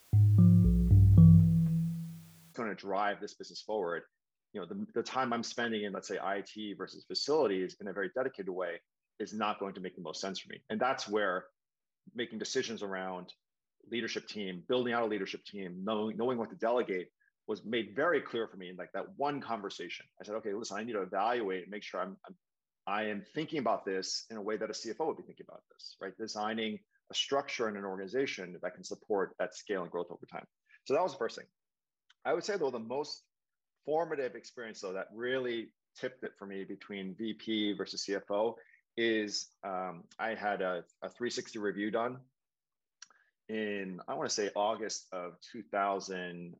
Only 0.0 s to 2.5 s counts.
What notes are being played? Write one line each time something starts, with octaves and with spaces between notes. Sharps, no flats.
G#2
F3
A#1
G2
E3